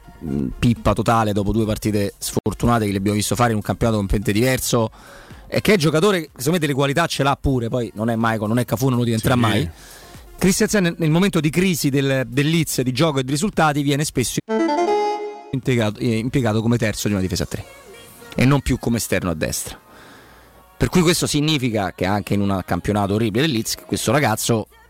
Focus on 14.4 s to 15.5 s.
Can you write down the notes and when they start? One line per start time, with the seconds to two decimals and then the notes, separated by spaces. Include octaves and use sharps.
14.49 A3
14.59 E4
14.68 D4
14.77 F4
14.87 G#4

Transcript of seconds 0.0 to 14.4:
mh, pippa totale dopo due partite sfortunate che le abbiamo visto fare in un campionato completamente diverso. E che è giocatore, secondo me delle qualità ce l'ha pure, poi non è Maicon, non è Cafu, non lo diventerà Sì. mai. Christensen nel momento di crisi del, del Leeds, di gioco e di risultati viene spesso